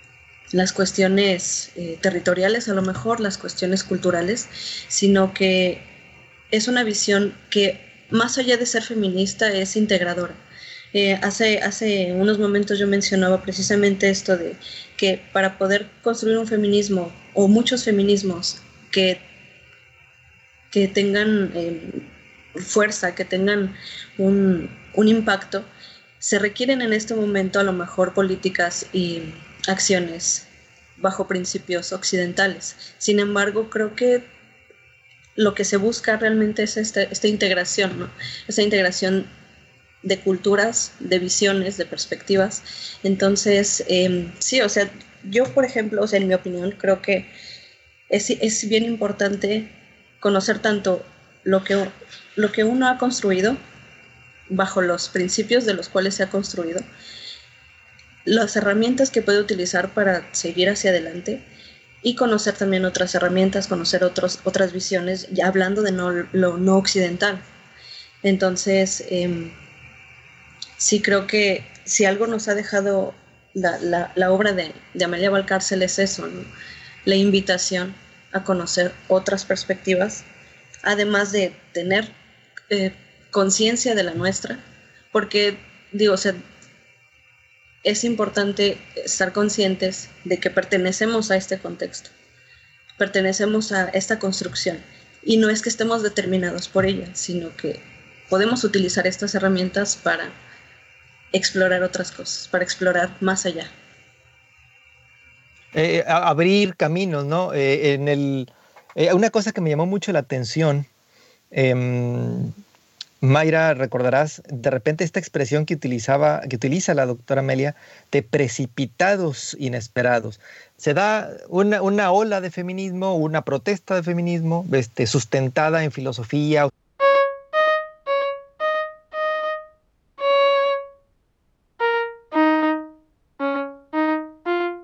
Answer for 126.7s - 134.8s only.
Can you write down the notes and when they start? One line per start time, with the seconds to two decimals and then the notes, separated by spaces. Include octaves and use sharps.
127.01 C#5
127.54 D#5
128.07 C#5
128.60 D#5
129.14 D#5
130.20 C#5
131.80 A#4
132.33 D#4
133.40 C#4
133.94 D#4
134.46 F4